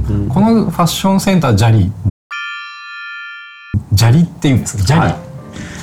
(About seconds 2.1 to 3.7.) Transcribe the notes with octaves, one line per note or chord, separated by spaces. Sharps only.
D6 F6 A6 D7 D#7 G7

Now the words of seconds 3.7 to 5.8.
ジャリっていうんですか？ジャリ、はい